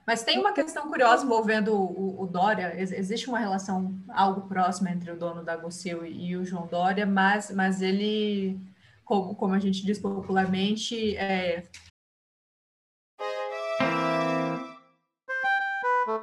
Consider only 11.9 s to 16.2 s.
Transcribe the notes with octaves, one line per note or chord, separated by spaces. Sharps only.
G#4 C5 D#5
E5 D6
E3 A#3 C4
C5
G5
G5
B4
A3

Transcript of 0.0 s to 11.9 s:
Mas tem uma questão curiosa envolvendo o, o, Dória. Existe uma relação algo próxima entre o dono da Gocil e o João Dória, mas, mas ele, como, como a gente diz popularmente, é,